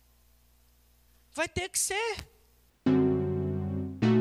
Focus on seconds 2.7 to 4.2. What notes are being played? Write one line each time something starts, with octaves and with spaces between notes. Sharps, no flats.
F#2 D3 G3 C4 F#4
A#2 A3 D#4 F#4